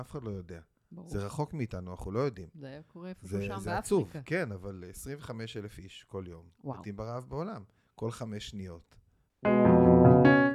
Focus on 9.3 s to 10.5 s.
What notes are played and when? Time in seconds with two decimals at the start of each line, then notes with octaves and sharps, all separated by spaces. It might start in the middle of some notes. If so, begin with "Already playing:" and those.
9.45 B2 G#3
9.65 F2
9.85 F2
10.05 C#3
10.25 C#4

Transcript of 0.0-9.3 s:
אף אחד לא יודע. ברור. זה רחוק מאיתנו, אנחנו לא יודעים. זה היה קורה איפשהו זה, שם זה עצוב, באפריקה. כן, אבל 25 אלף איש כל יום וואו. מתים ברעב בעולם. כל חמש שניות.